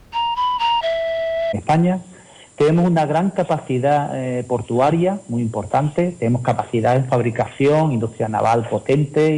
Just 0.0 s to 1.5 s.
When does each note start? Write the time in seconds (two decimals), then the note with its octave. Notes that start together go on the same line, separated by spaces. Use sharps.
0.13 A#5
0.36 B5
0.59 A#5
0.82 E5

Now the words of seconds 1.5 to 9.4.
España. Tenemos una gran capacidad eh, portuaria muy importante, tenemos capacidad en fabricación, industria naval potente